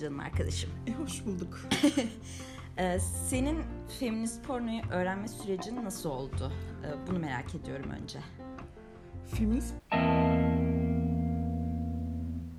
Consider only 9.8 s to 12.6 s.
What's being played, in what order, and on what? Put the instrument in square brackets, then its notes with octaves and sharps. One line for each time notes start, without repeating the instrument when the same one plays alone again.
[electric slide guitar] E2 A#3 C4 D#5 E5 A5